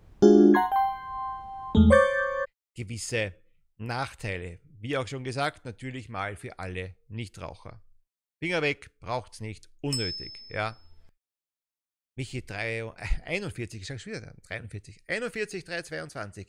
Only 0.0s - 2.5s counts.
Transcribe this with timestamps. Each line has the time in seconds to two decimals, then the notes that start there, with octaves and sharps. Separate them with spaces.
0.22 G#3 D4 F4 F#4 G#4
0.54 F#5 A#5 C6 G#6
0.72 G5 C6
1.75 E2 G#3 A3
1.90 C5 C#5 C#6 D6 G6 A6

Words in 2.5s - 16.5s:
gewisse Nachteile. Wie auch schon gesagt, natürlich mal für alle Nichtraucher. Finger weg, braucht's nicht, unnötig, ja. Michi 3, 41, ich schon wieder 43, 41, 322.